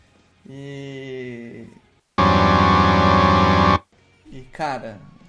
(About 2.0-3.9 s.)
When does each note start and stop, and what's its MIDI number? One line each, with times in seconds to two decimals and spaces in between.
2.18 3.76 40
2.18 3.76 43
2.18 3.76 54
2.18 3.76 61
2.18 3.76 72
2.18 3.76 74